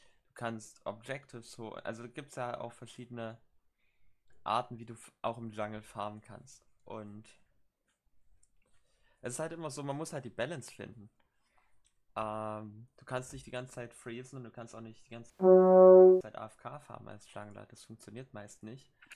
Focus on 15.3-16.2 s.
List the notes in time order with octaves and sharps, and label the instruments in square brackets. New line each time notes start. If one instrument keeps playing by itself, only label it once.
[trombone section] F#3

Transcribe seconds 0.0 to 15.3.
Du kannst Objectives so, also gibt es ja auch verschiedene Arten, wie du auch im Jungle farmen kannst. Und es ist halt immer so, man muss halt die Balance finden. Ähm, du kannst nicht die ganze Zeit freezen und du kannst auch nicht die ganze